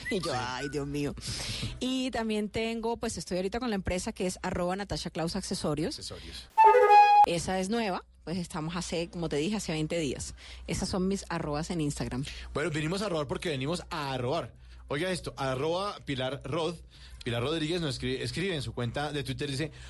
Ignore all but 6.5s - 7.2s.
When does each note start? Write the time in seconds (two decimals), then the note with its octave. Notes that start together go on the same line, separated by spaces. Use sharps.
6.58 A5
6.65 G#4
6.73 B4
6.81 G#4
6.89 G#5